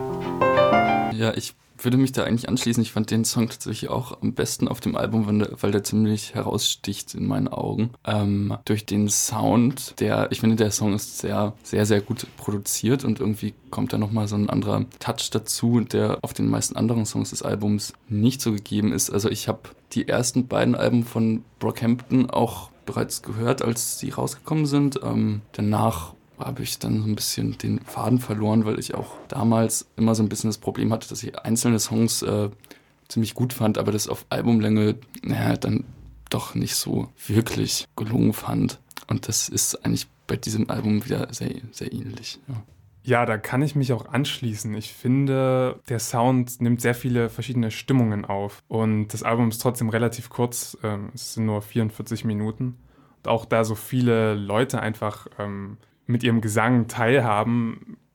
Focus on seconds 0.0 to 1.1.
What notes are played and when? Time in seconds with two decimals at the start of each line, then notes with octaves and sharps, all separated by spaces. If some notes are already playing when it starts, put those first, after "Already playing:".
Already playing: C3
0.09 F2
0.25 F2
0.41 C3 C5
0.56 C3 D5
0.72 A2 F5
0.88 D4 G5